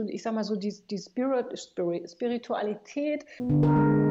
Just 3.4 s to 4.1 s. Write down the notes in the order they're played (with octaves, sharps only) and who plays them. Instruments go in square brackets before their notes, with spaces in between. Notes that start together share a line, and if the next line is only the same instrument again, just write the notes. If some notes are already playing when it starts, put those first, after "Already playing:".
Already playing: [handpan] B3
D3
A#4
G#3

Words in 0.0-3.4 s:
ich sag mal so die, die Spirit, Spirit Spiritualität